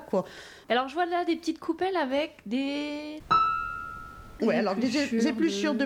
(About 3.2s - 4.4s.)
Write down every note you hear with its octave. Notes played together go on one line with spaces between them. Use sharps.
E6 F6